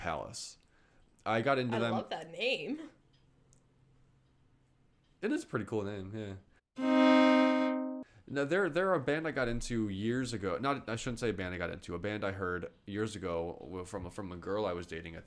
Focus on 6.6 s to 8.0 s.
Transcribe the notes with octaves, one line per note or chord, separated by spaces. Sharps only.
C4 D#4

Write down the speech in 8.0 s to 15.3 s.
No, they're they're a band I got into years ago. Not I shouldn't say a band I got into. A band I heard years ago from a, from a girl I was dating at